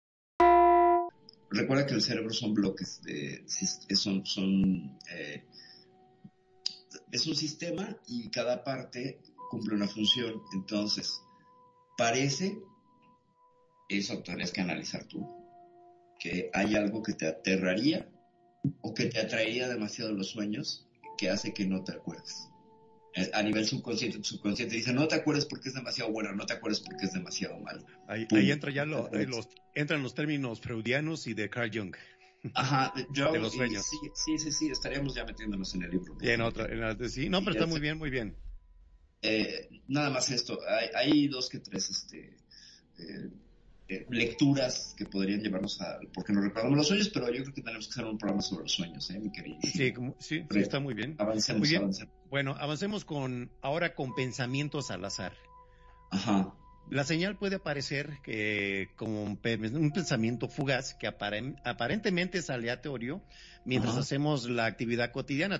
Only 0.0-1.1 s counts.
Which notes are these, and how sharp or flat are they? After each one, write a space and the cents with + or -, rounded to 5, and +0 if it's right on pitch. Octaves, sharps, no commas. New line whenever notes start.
F4 +0 F5 +0 B5 +0